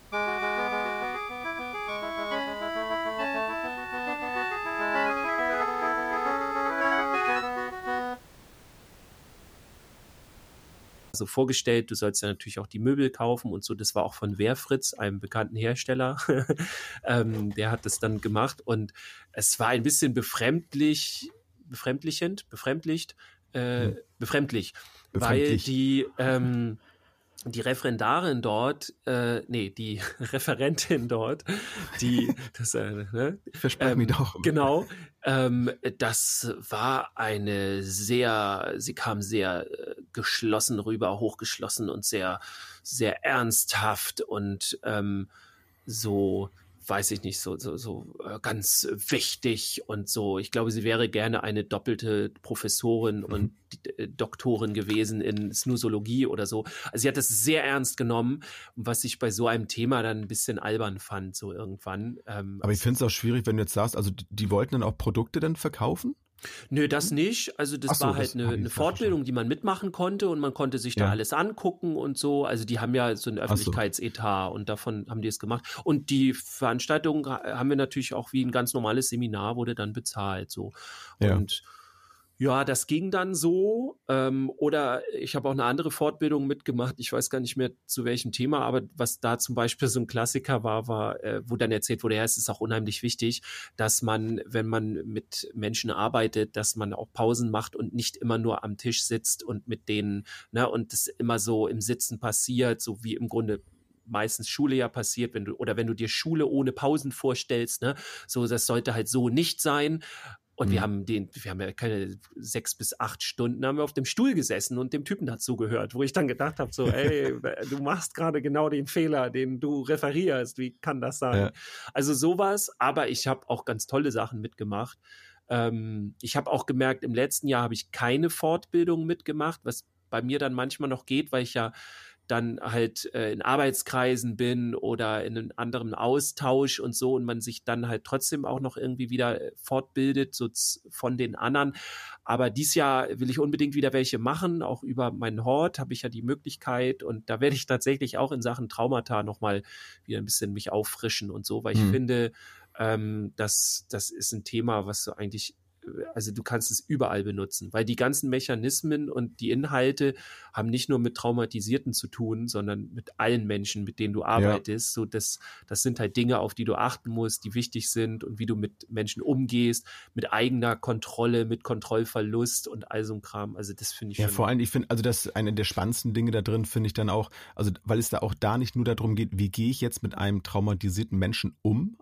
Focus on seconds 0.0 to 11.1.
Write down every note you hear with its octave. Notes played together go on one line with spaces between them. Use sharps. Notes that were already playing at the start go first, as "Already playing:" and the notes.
G#3 D6
F#4
G#3
B3
G#3
F#4
B3
G#4
B3
E4
B3
G#4
G#3 C#6
E4
G#3
C#4 B5
G#3
E4
A3
E4
A3
C#4 A5
A3
E4
B3
F#4
B3
D4
B3
F#4
G#4
E4
G#3
C#4 B5
G#5
G#4
G#5
E4 E5
B3 E5
G#4 B4
A4
B3
E4
B3
G#4
C#4
G#4
C#4
A4
E4 B4
C#4 C#5
F#5
G#4
F#4 G#5
B3 G#5
E6
B3
F#4
F#4
B3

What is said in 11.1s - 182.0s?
so vorgestellt, du sollst ja natürlich auch die Möbel kaufen und so. Das war auch von Wehrfritz, einem bekannten Hersteller. ähm, der hat das dann gemacht und es war ein bisschen befremdlich, befremdlichend, befremdlicht, äh, befremdlich, befremdlich, weil die ähm, die Referendarin dort, äh, nee, die Referentin dort, die, das, äh, ne, Versprech ähm, mich doch. Genau, ähm, das war eine sehr, sie kam sehr äh, geschlossen rüber, hochgeschlossen und sehr, sehr ernsthaft und ähm, so weiß ich nicht, so, so, so äh, ganz wichtig und so. Ich glaube, sie wäre gerne eine doppelte Professorin mhm. und äh, Doktorin gewesen in Snusologie oder so. Also sie hat das sehr ernst genommen, was ich bei so einem Thema dann ein bisschen albern fand, so irgendwann. Ähm, Aber ich finde es auch schwierig, wenn du jetzt sagst, also die, die wollten dann auch Produkte dann verkaufen? Nö, das hm? nicht. Also das so, war halt eine, eine Fortbildung, die man mitmachen konnte und man konnte sich ja. da alles angucken und so. Also die haben ja so ein Öffentlichkeitsetat so. und davon haben die es gemacht. Und die Veranstaltung haben wir natürlich auch wie ein ganz normales Seminar, wurde dann bezahlt so. Ja. Und ja, das ging dann so. Ähm, oder ich habe auch eine andere Fortbildung mitgemacht. Ich weiß gar nicht mehr zu welchem Thema, aber was da zum Beispiel so ein Klassiker war, war, äh, wo dann erzählt wurde, ja, es ist auch unheimlich wichtig, dass man, wenn man mit Menschen arbeitet, dass man auch Pausen macht und nicht immer nur am Tisch sitzt und mit denen, ne, und das immer so im Sitzen passiert, so wie im Grunde meistens Schule ja passiert, wenn du oder wenn du dir Schule ohne Pausen vorstellst, ne, so das sollte halt so nicht sein. Und mhm. wir haben den, wir haben ja keine sechs bis acht Stunden haben wir auf dem Stuhl gesessen und dem Typen dazu gehört, wo ich dann gedacht habe, so, ey, du machst gerade genau den Fehler, den du referierst. Wie kann das sein? Ja. Also sowas, aber ich habe auch ganz tolle Sachen mitgemacht. Ähm, ich habe auch gemerkt, im letzten Jahr habe ich keine Fortbildung mitgemacht, was bei mir dann manchmal noch geht, weil ich ja dann halt äh, in Arbeitskreisen bin oder in einem anderen Austausch und so und man sich dann halt trotzdem auch noch irgendwie wieder äh, fortbildet so von den anderen. Aber dies Jahr will ich unbedingt wieder welche machen, auch über meinen Hort habe ich ja die Möglichkeit und da werde ich tatsächlich auch in Sachen Traumata nochmal wieder ein bisschen mich auffrischen und so, weil ich mhm. finde, ähm, das, das ist ein Thema, was so eigentlich also du kannst es überall benutzen, weil die ganzen Mechanismen und die Inhalte haben nicht nur mit Traumatisierten zu tun, sondern mit allen Menschen, mit denen du arbeitest. Ja. So das, das sind halt Dinge, auf die du achten musst, die wichtig sind und wie du mit Menschen umgehst, mit eigener Kontrolle, mit Kontrollverlust und all so ein Kram. Also das finde ich ja vor allem. Ich finde, also das eine der spannendsten Dinge da drin finde ich dann auch, also weil es da auch da nicht nur darum geht, wie gehe ich jetzt mit einem traumatisierten Menschen um